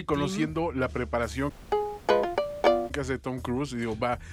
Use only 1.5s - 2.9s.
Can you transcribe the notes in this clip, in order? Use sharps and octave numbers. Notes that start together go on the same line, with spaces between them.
G#4
F3 G#3 B4
F4
D5
B3 F4 D5